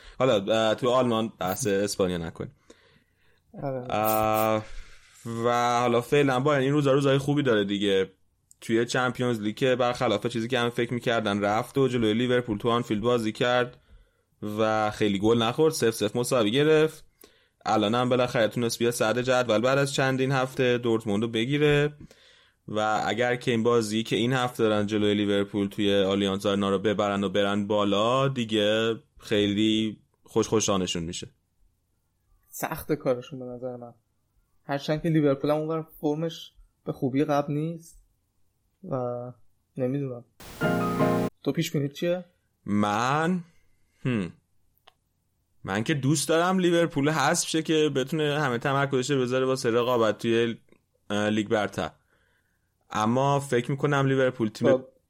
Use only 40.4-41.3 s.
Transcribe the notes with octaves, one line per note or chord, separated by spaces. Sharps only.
A#2 F3 G#3 C4 F6
D#6
A#2 F3 G#3 C4 C6